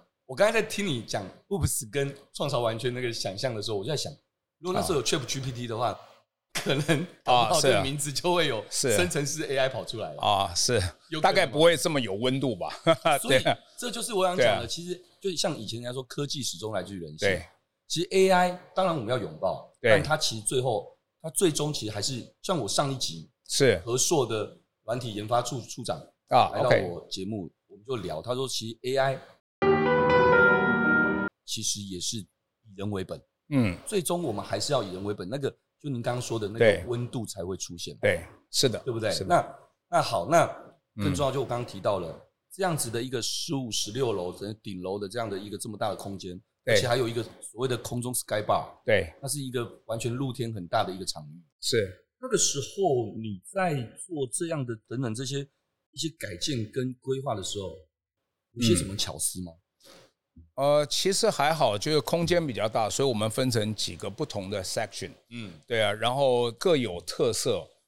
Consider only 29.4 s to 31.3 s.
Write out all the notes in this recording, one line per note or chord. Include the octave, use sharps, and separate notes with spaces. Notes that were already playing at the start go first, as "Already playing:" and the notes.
D#2 G4
D#3
B4
E1
B4
E1
G3 A#4
B3
A#2
D#4
G3